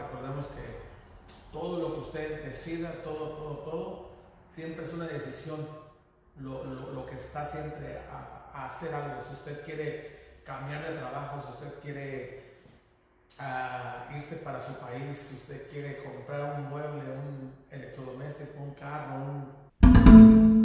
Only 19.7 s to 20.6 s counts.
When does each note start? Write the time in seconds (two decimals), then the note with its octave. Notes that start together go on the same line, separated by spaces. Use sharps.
19.83 B3
19.95 A#3
20.06 A3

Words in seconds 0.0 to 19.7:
Recordemos que todo lo que usted decida, todo, todo, todo, siempre es una decisión. Lo, lo- que está siempre a, hacer algo. Si usted quiere cambiar de trabajo, si usted quiere a irse para su país, si usted quiere comprar un mueble, un electrodoméstico, un carro, un